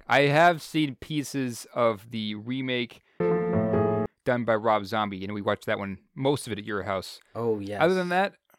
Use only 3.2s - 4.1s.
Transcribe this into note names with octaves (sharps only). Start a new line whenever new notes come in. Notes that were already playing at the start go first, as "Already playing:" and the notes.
Already playing: F3 A4
F3
A2
A2 G#4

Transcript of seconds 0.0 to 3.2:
I have seen pieces of the remake